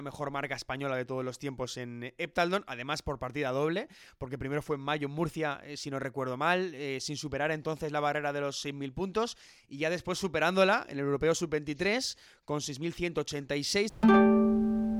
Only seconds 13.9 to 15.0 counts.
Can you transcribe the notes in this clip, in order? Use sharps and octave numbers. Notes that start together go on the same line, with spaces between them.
A3
G4
D5